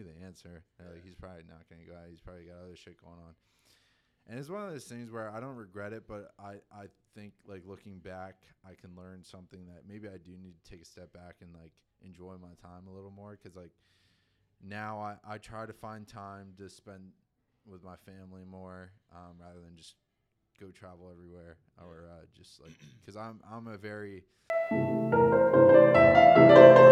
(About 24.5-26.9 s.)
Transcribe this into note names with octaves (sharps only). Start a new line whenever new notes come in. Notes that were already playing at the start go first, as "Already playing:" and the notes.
Already playing: E5
C3 E3 A3
E2 A#4
C5
C3 E3 A3 C5
C5
D5
E2 E5
F5
C3 E3 A3 E5
D5
C5
C5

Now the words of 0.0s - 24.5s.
the answer. They're like, he's probably not gonna go out. He's probably got other shit going on. And it's one of those things where I don't regret it, but I, I think like looking back, I can learn something that maybe I do need to take a step back and like enjoy my time a little more. Cause like now I, I try to find time to spend with my family more um, rather than just go travel everywhere or uh, just like, cause I'm, I'm a very,